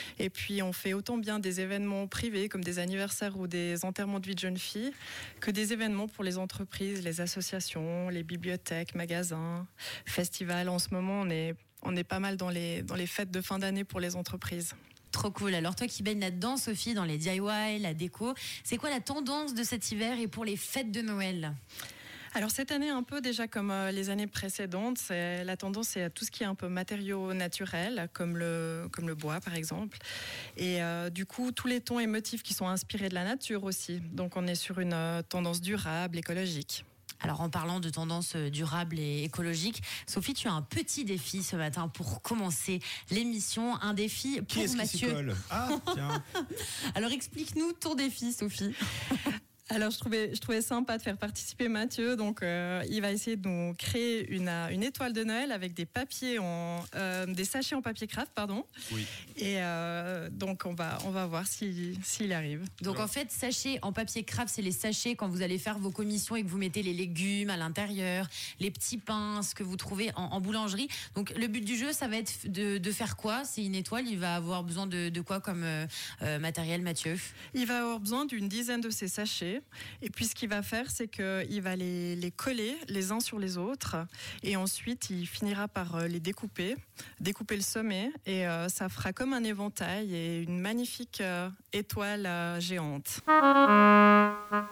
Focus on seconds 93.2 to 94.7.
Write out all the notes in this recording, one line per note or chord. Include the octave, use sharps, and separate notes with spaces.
D#4
C#4
C#4
G#3
G#3